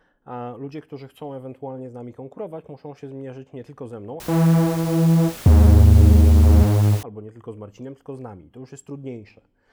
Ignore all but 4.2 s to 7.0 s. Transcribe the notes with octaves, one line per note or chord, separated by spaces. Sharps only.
E3
D#2 G#2